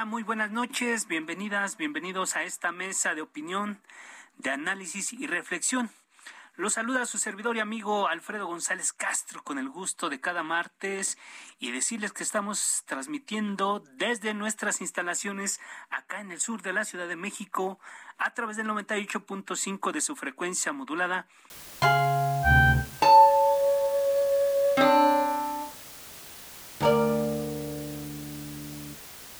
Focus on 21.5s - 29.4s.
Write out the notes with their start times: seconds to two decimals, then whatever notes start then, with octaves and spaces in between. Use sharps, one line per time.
21.82 C#3 G#4 F5 C6
22.45 D2 C3 G5
23.02 C#5 A5
24.77 C4 D4
26.80 D2 A#4 D5